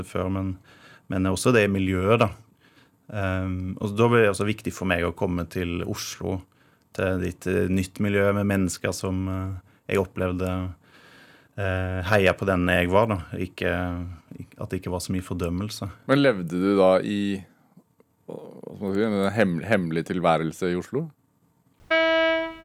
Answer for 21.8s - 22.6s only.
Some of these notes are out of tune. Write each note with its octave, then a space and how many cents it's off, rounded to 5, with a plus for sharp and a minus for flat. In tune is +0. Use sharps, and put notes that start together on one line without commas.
E4 -25